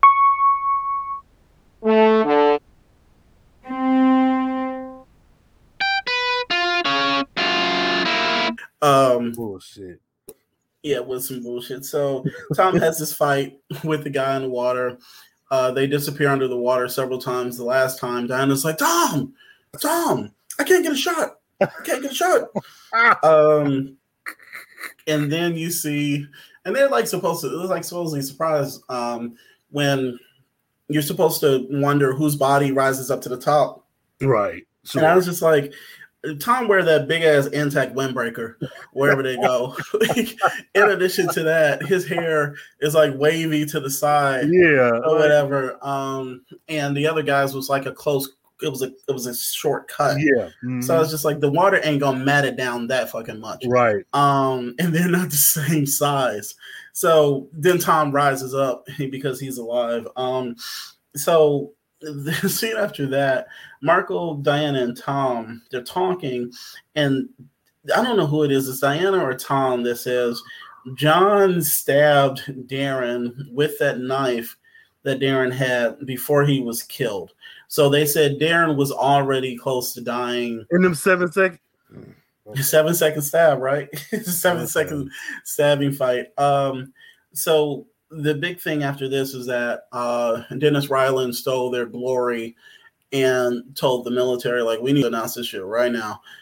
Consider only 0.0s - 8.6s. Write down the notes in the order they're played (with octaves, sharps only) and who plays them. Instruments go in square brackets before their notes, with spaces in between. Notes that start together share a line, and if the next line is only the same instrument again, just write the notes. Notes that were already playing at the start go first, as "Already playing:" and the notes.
[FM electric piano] C#6
[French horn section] A3
D3
[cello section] C4
[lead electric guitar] G5
B4
F4
C#4 F5
F#2 F4
A#3 E4